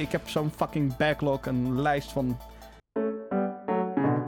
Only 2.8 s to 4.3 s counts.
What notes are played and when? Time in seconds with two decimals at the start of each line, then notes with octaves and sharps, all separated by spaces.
2.96 A3 C#4
3.31 G3 B3
3.68 F#3 A3
3.97 C#3
4.04 B2 D3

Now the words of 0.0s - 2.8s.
Ik heb zo'n fucking backlog. Een lijst van...